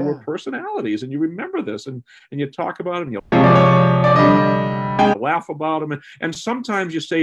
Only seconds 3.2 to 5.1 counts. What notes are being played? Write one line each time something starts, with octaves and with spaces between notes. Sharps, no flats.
C3 F3 G#3 C#5
D5
C#5
D5
D3 G3 D#5
G#3 G5